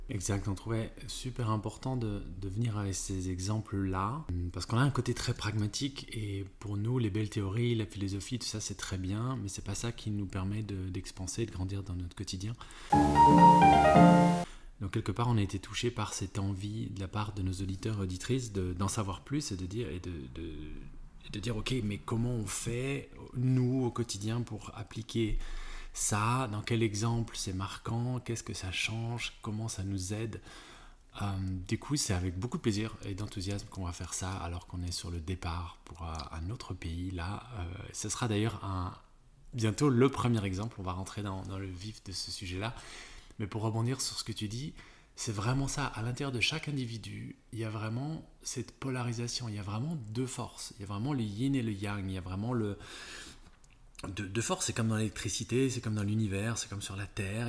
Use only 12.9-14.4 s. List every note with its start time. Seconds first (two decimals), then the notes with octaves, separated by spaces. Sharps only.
12.92 D2 G#5
13.15 A#5
13.27 D3 F3
13.38 A#5
13.61 D2 G5
13.73 F5
13.84 D#5
13.95 D3 F3 F5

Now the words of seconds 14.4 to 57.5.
Donc quelque part, on a été touché par cette envie de la part de nos auditeurs et auditrices d'en savoir plus et de dire, et de, de dire, ok, mais comment on fait, nous, au quotidien, pour appliquer ça? Dans quel exemple c'est marquant? Qu'est-ce que ça change? Comment ça nous aide? Euh, du coup, c'est avec beaucoup de plaisir et d'enthousiasme qu'on va faire ça alors qu'on est sur le départ pour euh, un autre pays. Là, euh, ce sera d'ailleurs bientôt le premier exemple. On va rentrer dans, le vif de ce sujet-là. Mais pour rebondir sur ce que tu dis, c'est vraiment ça. À l'intérieur de chaque individu, il y a vraiment cette polarisation. Il y a vraiment deux forces. Il y a vraiment le yin et le yang. Il y a vraiment le. Deux, forces, c'est comme dans l'électricité, c'est comme dans l'univers, c'est comme sur la Terre.